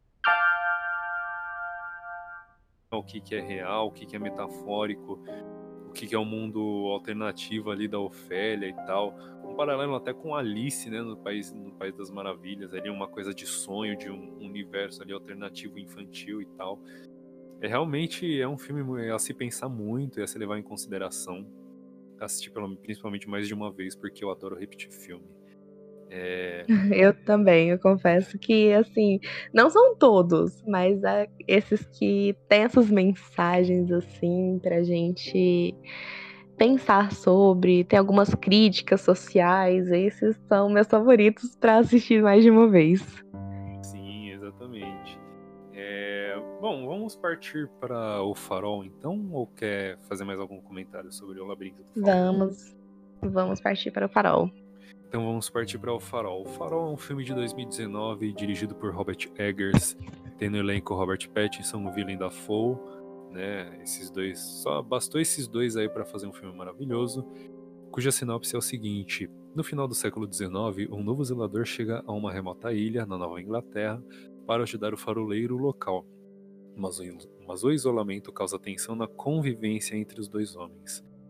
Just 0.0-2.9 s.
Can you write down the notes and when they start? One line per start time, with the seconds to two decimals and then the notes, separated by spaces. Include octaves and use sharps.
0.24 F5 A5 D6 F6 G6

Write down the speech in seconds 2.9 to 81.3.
O que que é real, o que que é metafórico, o que é o mundo alternativo ali da Ofélia e tal. Um paralelo até com Alice, né, no País, no País das Maravilhas, ali uma coisa de sonho, de um universo ali alternativo infantil e tal. É realmente é um filme a se pensar muito e a se levar em consideração. Assistir principalmente mais de uma vez, porque eu adoro repetir filme. É... Eu também, eu confesso que, assim, não são todos, mas é esses que têm essas mensagens, assim, pra gente pensar sobre, tem algumas críticas sociais, esses são meus favoritos para assistir mais de uma vez. Sim, exatamente. É... Bom, vamos partir para o Farol, então, ou quer fazer mais algum comentário sobre o Labirinto do Farol? Vamos, vamos partir para o Farol. Então vamos partir para O Farol. O Farol é um filme de 2019 dirigido por Robert Eggers, tem no elenco Robert Pattinson, Willem Dafoe, né? Esses dois, só bastou esses dois aí para fazer um filme maravilhoso, cuja sinopse é o seguinte: no final do século XIX, um novo zelador chega a uma remota ilha na Nova Inglaterra para ajudar o faroleiro local. Mas o, mas o isolamento causa tensão na convivência entre os dois homens.